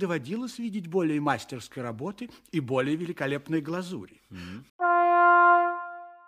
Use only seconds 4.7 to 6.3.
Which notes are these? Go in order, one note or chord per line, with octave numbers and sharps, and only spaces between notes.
F4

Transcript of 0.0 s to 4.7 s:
доводилось видеть более мастерской работы и более великолепной глазури. Mm -hmm.